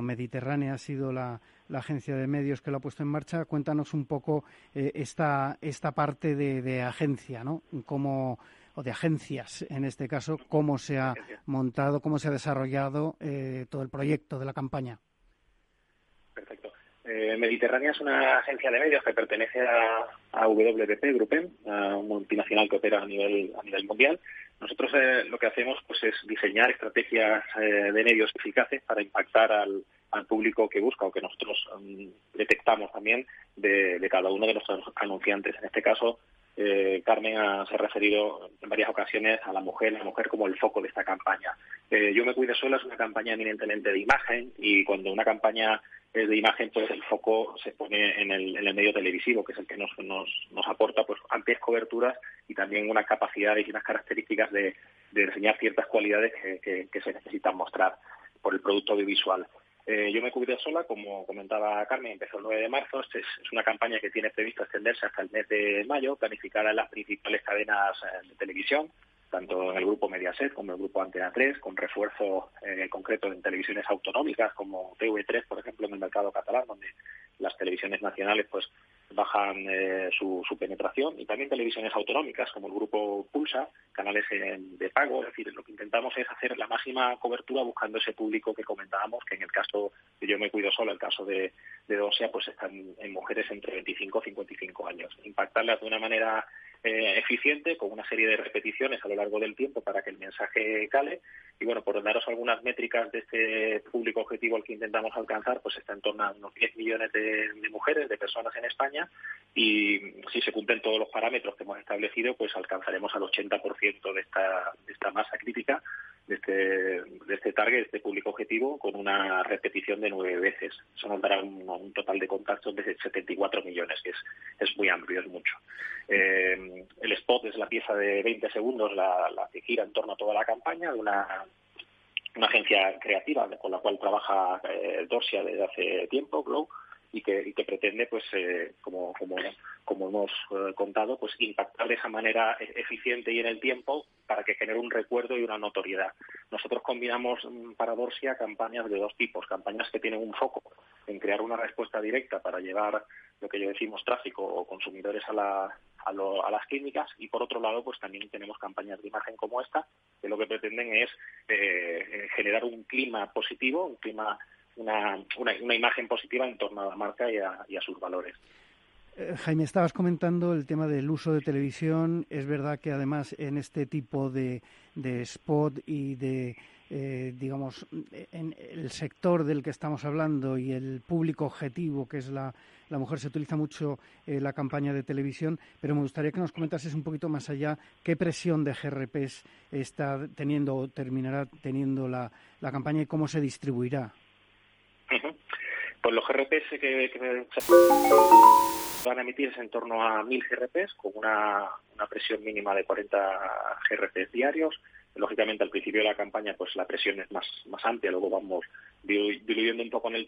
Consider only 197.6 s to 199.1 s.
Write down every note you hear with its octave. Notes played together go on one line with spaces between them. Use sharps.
F4 G#4 C5
D4 G#5
G5
F#4 A4 C#5
A5
E4 A#5
B5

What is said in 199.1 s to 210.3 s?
van a emitir es en torno a 1.000 GRPs, con una, presión mínima de 40 GRPs diarios. Lógicamente, al principio de la campaña, pues la presión es más, más amplia, luego vamos diluyendo un poco en el